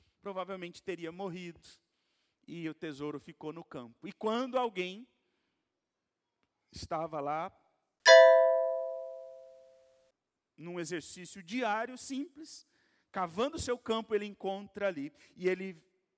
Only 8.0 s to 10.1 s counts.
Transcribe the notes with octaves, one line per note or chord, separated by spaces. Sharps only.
C5 E5 B5 G#6 A6